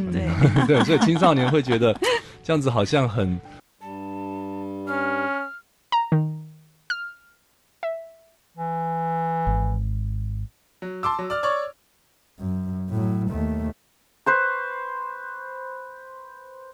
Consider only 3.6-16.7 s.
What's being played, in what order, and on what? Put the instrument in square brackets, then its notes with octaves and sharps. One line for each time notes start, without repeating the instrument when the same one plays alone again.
[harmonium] G2 G3 [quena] A5
[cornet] C#4 [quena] F6
[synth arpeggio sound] A#5
D#3
F6
E5
[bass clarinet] E3
[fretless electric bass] G#1
[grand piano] F#3
A5 C6 D6 E6
F#3
D5 F6
C#5 D5 C#6
[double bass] F#2
A2 F#3
D#2 A3
[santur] B4 C5 C#6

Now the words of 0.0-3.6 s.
对对，所以青少年会觉得这样子好像很